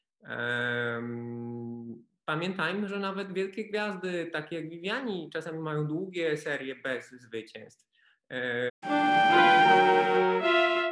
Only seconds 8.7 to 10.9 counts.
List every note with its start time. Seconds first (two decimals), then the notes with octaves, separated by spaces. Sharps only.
8.88 D4 G5
9.30 F4 B4
9.63 F#3 A#4
10.43 F4 E5